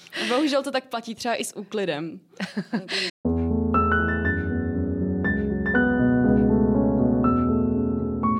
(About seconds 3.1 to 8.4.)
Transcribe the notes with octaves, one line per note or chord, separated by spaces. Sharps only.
E2
A3
E2 E6
F#6
E3
A6
F#2 A6
B3
F#2
F#3
C#2 A6
F#3
A6
B3 F#6
B2
C#2
A3
C#4
B2
E2 E6
A3
C#4
B2
A2 C#6